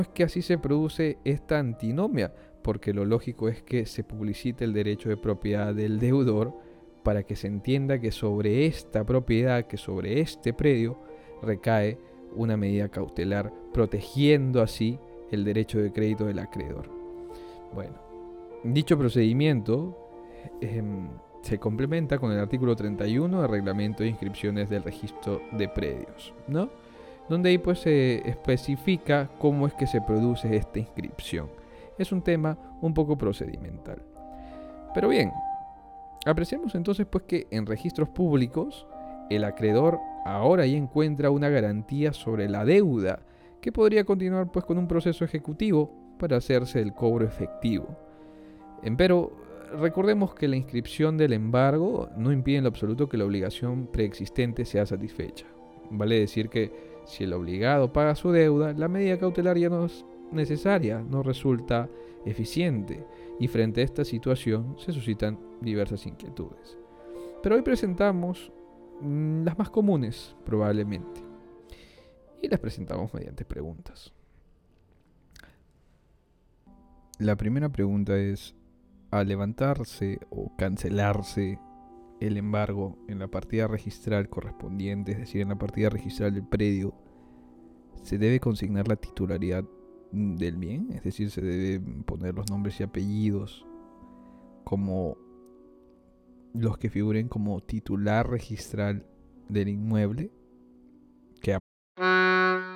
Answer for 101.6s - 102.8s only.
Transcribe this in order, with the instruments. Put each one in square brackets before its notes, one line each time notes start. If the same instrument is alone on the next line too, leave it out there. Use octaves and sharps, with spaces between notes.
[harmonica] F#3